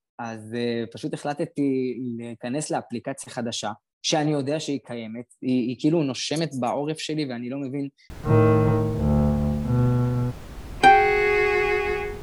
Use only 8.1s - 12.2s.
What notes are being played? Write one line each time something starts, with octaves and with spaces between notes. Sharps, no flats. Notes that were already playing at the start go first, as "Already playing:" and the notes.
A2 D#3
D2
B2
F#4 G#4 G5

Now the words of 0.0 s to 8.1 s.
אז uh, פשוט החלטתי להיכנס לאפליקציה חדשה, שאני יודע שהיא קיימת, היא, היא כאילו נושמת בעורף שלי ואני לא מבין